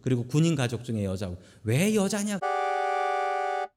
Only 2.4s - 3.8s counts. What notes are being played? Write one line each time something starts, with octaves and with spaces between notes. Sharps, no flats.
G4 G#4 D5 F#5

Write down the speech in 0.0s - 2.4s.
그리고 군인 가족 중에 여자고. 왜 여자냐